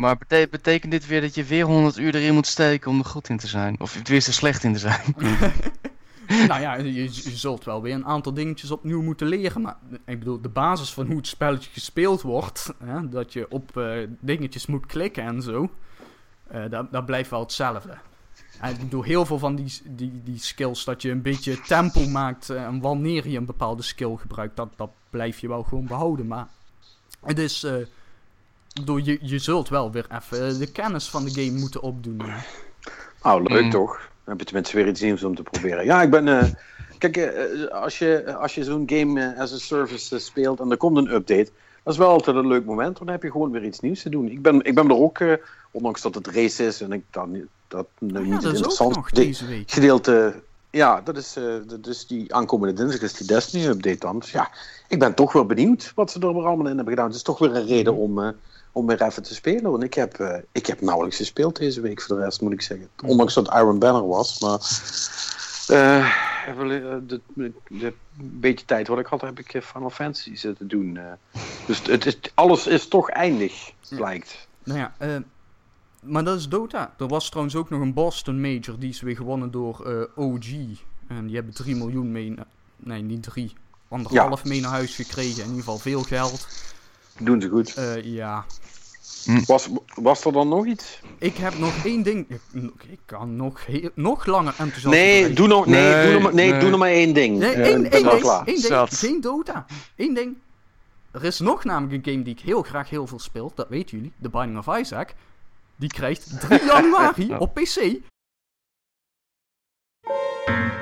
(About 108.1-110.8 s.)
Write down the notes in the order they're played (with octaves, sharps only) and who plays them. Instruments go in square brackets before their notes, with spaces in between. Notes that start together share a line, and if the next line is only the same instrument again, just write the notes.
[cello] A#4 C5 [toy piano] C#5 A5
[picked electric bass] F#2 A2 A#3 [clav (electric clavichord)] C4 C#4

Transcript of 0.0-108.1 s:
Maar bete- betekent dit weer dat je weer 100 uur erin moet steken om er goed in te zijn? Of tenminste slecht in te zijn? Nou ja, je, je zult wel weer een aantal dingetjes opnieuw moeten leren. Maar ik bedoel, de basis van hoe het spelletje gespeeld wordt, hè, dat je op eh, dingetjes moet klikken en zo, eh, dat, dat blijft wel hetzelfde. En ik bedoel, heel veel van die, die, die skills, dat je een beetje tempo maakt eh, en wanneer je een bepaalde skill gebruikt, dat, dat blijf je wel gewoon behouden. Maar het is, eh, ik bedoel, je, je zult wel weer even de kennis van de game moeten opdoen. Nou, leuk Mm. toch? Heb je tenminste weer iets nieuws om te proberen. Ja, ik ben. eh, kijk, eh, als je, als je zo'n game eh, as a service eh, speelt en er komt een update. Dat is wel altijd een leuk moment, want dan heb je gewoon weer iets nieuws te doen. Ik ben, ik ben er ook, eh, ondanks dat het race is en ik dan dat nu Oh niet ja, dat interessant nog deze week. gedeelte. Ja, dat is, eh, dat is die aankomende dinsdag is die Destiny update dan. Dus ja, ik ben toch wel benieuwd wat ze er allemaal in hebben gedaan. Het is toch weer een reden om, eh, om weer even te spelen. Want ik heb, eh, ik heb nauwelijks gespeeld deze week voor de rest, moet ik zeggen. Ondanks dat Iron Banner was. Maar eh, even, eh, de, de, de beetje tijd wat ik had, heb ik Final Fantasy zitten doen. eh. dus het is, alles is toch eindig, blijkt. Nou ja, eh, maar dat is Dota. Er was trouwens ook nog een Boston Major, die is weer gewonnen door eh, OG. En die hebben 3 miljoen mee, nee niet 3, anderhalf mee naar huis gekregen. In ieder geval veel geld. Doen ze goed. Eh, ja, Was, was er dan nog iets? ik heb nog één ding. Ik, ik kan nog, heel, nog langer enthousiast Nee, doe nog, nee, Nee, doe nog, maar- nee, nee. doe nog maar één ding. Nee, Eh, één, één wel ding. klaar. Één ding. Geen Dota. Eén ding. Er is nog namelijk een game die ik heel graag heel veel speel. Dat weten jullie. The Binding of Isaac. Die krijgt 3 januari op PC.